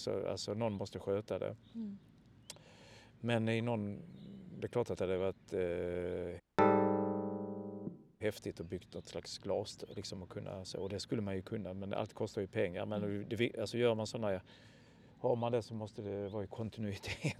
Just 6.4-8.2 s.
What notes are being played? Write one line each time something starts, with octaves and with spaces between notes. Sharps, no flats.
G#2 G3 A4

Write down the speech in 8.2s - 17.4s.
häftigt att byggt något slags glas liksom att kunna så och det skulle man ju kunna men allt kostar ju pengar men Mm. det, alltså gör man sådana har man det så måste det vara i kontinuitet.